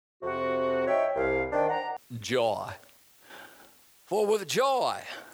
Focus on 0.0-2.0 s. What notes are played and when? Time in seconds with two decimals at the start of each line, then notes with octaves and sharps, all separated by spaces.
0.22 F2 C3 F#4
0.88 D#4 C#5 E5 G5
1.16 C2 F5
1.52 D#3 D4 C5 G5
1.69 F#5 A#5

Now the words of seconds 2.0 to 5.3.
joy. For with joy